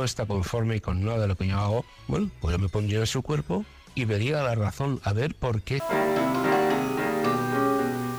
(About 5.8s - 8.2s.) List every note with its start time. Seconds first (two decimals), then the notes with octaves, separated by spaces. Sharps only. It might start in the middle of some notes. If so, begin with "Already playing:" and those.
Already playing: E4
5.89 D#3 G3 A#3
6.16 C3 E4
6.34 F4
6.44 D#3 G3 A#3
6.52 F#4
6.70 C3 G#4
6.97 D#3 G3 A#3
7.24 B2 G4
7.52 G#3 C#4
7.79 B2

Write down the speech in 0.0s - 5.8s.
está conforme con nada de lo que yo hago. Bueno, pues yo me pondría en su cuerpo y vería la razón a ver por qué